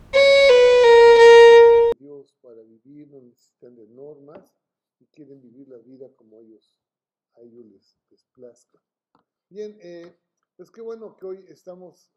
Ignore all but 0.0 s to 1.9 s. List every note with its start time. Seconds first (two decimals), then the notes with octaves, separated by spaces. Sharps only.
0.15 C#5
0.49 B4
0.84 A#4
1.18 A#4